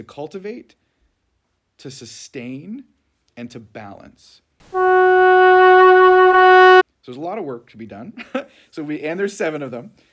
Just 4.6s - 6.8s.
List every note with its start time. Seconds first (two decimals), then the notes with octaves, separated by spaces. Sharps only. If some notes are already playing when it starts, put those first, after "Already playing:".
4.75 F#4
6.33 F#4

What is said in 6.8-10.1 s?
So there's a lot of work to be done. so we and there's seven of them,